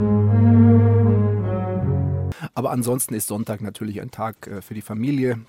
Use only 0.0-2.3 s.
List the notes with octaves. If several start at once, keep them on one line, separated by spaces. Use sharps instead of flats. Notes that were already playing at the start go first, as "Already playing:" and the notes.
Already playing: G#2 G#3
A#3
G#3
F#3
F#2 C#3